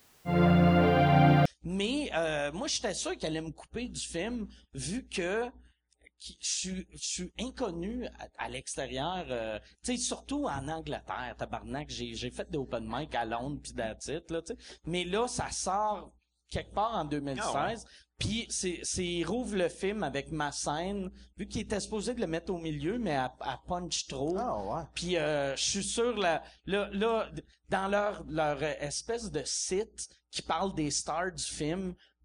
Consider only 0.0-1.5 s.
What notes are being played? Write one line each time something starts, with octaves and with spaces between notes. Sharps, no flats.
F2 D3 F3 F5
G5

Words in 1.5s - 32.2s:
Mais, euh, moi, j'étais sûr qu'il allait me couper du film vu que, qui- je suis, je suis inconnu à, à l'extérieur, euh, tu sais, surtout en Angleterre, tabarnak, j'ai, j'ai fait des open mic à Londres pis that's it, là, tu sais. Mais là, ça sort quelque part en 2016, Ah puis c'est, c'est, il rouvre le film avec ma scène, vu qu'il était supposé de le mettre au milieu, mais à, à punch trop. Ah ouais. Puis euh, je suis sûr là, là, là, dans leur leur espèce de site qui parle des stars du film,